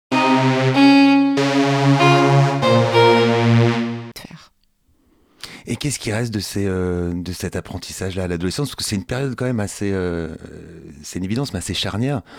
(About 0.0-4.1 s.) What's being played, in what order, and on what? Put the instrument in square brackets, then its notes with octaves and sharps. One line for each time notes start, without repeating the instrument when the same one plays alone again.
[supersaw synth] C3 [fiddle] D#4
[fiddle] C#4
[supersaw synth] C#3
[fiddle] F4
[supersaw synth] A#2 [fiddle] C5
[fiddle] A#4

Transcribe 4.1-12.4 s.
de faire. Et qu'est-ce qui reste de, ces, euh, de cet apprentissage-là à l'adolescence? Parce que c'est une période quand même assez, euh, c'est une évidence, mais assez charnière,